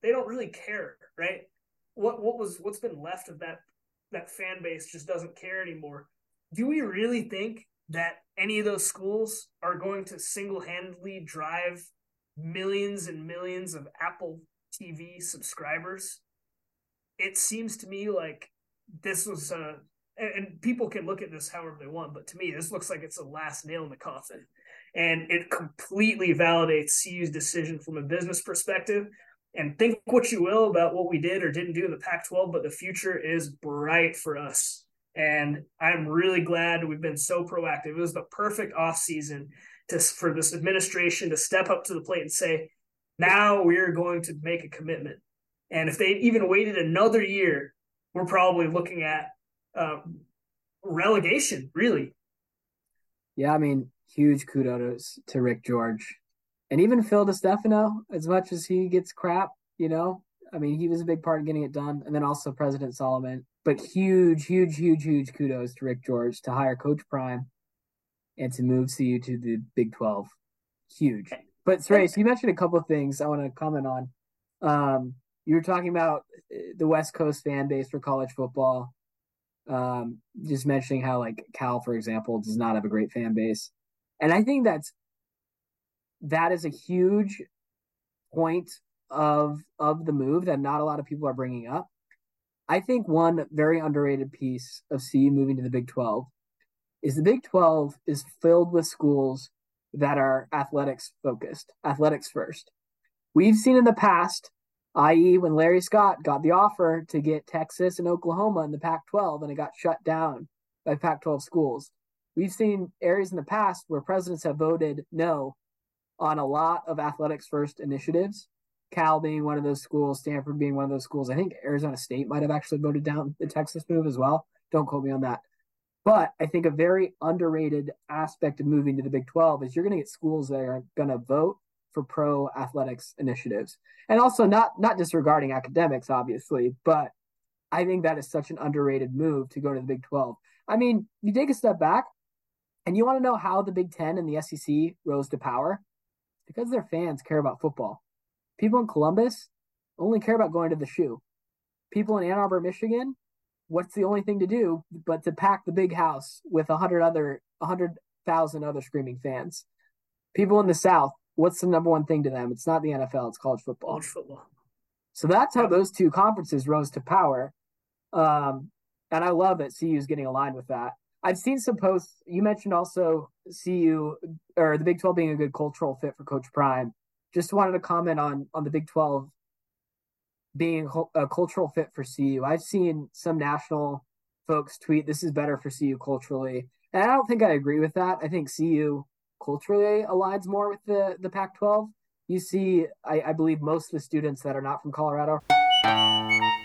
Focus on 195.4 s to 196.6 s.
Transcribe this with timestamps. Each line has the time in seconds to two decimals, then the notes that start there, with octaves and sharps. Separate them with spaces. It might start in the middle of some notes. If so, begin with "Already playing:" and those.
195.50 F#5
195.71 F#7
195.84 A2 C#5 G5
195.96 F#7
196.30 C#7
196.41 A#5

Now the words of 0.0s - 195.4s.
They don't really care, right? What what was what's been left of that that fan base just doesn't care anymore. Do we really think that any of those schools are going to single-handedly drive millions and millions of Apple TV subscribers, it seems to me like this was a and, and people can look at this however they want, but to me, this looks like it's the last nail in the coffin. And it completely validates CU's decision from a business perspective. And think what you will about what we did or didn't do in the Pac 12, but the future is bright for us. And I'm really glad we've been so proactive. It was the perfect offseason to for this administration to step up to the plate and say, now we're going to make a commitment. And if they even waited another year, we're probably looking at um, relegation, really. Yeah, I mean, huge kudos to Rick George. And even Phil DiStefano, as much as he gets crap, you know, I mean, he was a big part in getting it done. And then also President Saliman. But huge, huge, huge, huge kudos to Rick George to hire Coach Prime and to move CU to the Big 12. Huge. But Sreyas, you mentioned a couple of things I want to comment on. Um, you were talking about uh, the West Coast fan base for college football. Um, just mentioning how like Cal, for example, does not have a great fan base, and I think that's that is a huge point of of the move that not a lot of people are bringing up. I think one very underrated piece of CU moving to the Big Twelve is the Big Twelve is filled with schools that are athletics focused, athletics first. We've seen in the past, i.e., when Larry Scott got the offer to get Texas and Oklahoma in the Pac 12 and it got shut down by Pac 12 schools. We've seen areas in the past where presidents have voted no on a lot of athletics first initiatives. Cal being one of those schools, Stanford being one of those schools. I think Arizona State might have actually voted down the Texas move as well. Don't quote me on that. But I think a very underrated aspect of moving to the Big 12 is you're going to get schools that are going to vote for pro athletics initiatives. And also not not disregarding academics obviously, but I think that is such an underrated move to go to the Big 12. I mean, you take a step back and you want to know how the Big 10 and the SEC rose to power? because their fans care about football. People in Columbus only care about going to the shoe. People in Ann Arbor, Michigan what's the only thing to do but to pack the big house with a hundred other a hundred thousand other screaming fans? People in the South, what's the number one thing to them? It's not the NFL, it's college football. College football. So that's how those two conferences rose to power. Um, and I love that CU is getting aligned with that. I've seen some posts. You mentioned also CU or the Big 12 being a good cultural fit for Coach Prime. Just wanted to comment on on the Big 12 being a cultural fit for CU. I've seen some national folks tweet this is better for CU culturally. And I don't think I agree with that. I think CU culturally aligns more with the, the Pac 12. You see, I, I, believe most of the students that are not from Colorado are